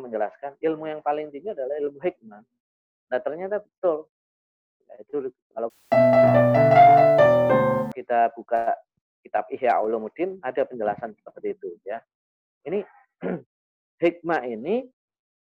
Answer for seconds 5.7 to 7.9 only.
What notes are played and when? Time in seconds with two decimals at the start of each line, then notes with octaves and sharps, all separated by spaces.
5.92 B2 E5
6.13 E5
6.23 B1 E5
6.34 D5
6.54 D3 E5
6.71 E5
6.76 F5
6.87 D3
6.97 E5
7.18 E1 D5
7.50 D2 C5